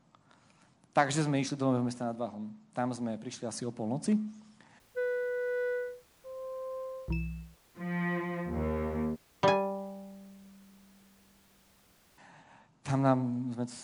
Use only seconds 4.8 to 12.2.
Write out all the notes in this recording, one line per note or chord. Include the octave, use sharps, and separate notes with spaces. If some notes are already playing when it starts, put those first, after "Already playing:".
B4
C5
B1 E3 E7
F3
D#2
G3 G#5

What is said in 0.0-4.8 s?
Takže sme išli do Nového mesta nad Váhom. Tam sme prišli asi o polnoci.